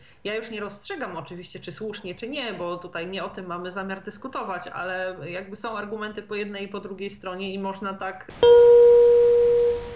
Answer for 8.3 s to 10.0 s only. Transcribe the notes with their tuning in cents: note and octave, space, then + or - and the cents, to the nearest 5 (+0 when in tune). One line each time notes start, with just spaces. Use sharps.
A#4 +40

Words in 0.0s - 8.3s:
Ja już nie rozstrzygam oczywiście, czy słusznie, czy nie, bo tutaj nie o tym mamy zamiar dyskutować, ale jakby są argumenty po jednej i po drugiej stronie i można tak,